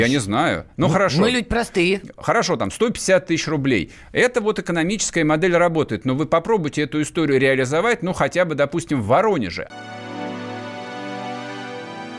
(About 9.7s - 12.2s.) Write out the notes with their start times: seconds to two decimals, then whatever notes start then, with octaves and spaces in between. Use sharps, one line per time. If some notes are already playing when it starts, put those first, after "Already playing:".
Already playing: A2 F#3 B3 D4 F#5
10.55 B2 G3 B3 D4 F#5
11.07 G5
11.57 A2 E3 B3 G5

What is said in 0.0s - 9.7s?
Я не знаю. Ну, Мы- хорошо. Мы люди простые. Хорошо, там 150 тысяч рублей. Это вот экономическая модель работает. Но вы попробуйте эту историю реализовать, ну, хотя бы, допустим, в Воронеже.